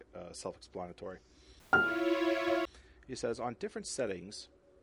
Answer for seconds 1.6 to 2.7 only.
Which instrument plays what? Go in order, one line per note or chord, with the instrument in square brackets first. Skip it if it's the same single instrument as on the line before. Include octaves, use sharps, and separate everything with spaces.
[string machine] E4 F4 C#5 [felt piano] F6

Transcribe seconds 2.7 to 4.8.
He says on different settings,